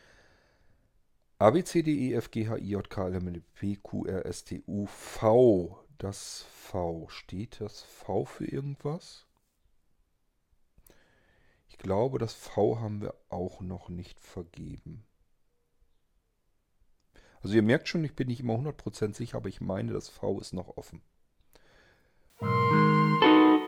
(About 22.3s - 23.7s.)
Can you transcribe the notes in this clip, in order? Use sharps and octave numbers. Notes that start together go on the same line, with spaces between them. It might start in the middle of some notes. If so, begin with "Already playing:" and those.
B1 E2 G#2 A#4 C6
D#3 G#3
D#4 F#4 A4 B4